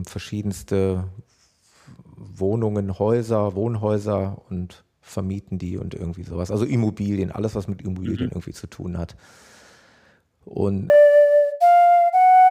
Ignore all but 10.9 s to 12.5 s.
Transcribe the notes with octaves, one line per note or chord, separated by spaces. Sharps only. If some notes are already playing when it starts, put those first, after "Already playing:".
Already playing: D5
F5
F#5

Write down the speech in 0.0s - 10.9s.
verschiedenste Wohnungen, Häuser, Wohnhäuser und vermieten die und irgendwie sowas. Also Immobilien, alles, was mit Immobilien mhm. irgendwie zu tun hat. Und